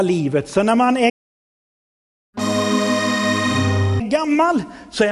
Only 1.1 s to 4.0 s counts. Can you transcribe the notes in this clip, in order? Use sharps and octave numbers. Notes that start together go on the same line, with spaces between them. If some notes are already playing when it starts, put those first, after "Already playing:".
G#2 G#3 B3 D#5 C6 A#6
G2 C3